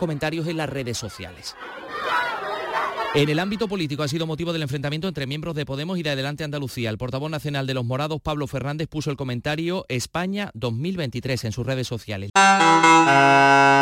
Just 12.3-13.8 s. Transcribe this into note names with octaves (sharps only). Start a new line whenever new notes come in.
G3
E3
E3
C#3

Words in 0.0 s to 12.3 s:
comentarios en las redes sociales. En el ámbito político ha sido motivo del enfrentamiento entre miembros de Podemos y de Adelante Andalucía. El portavoz nacional de los Morados, Pablo Fernández, puso el comentario España 2023 en sus redes sociales.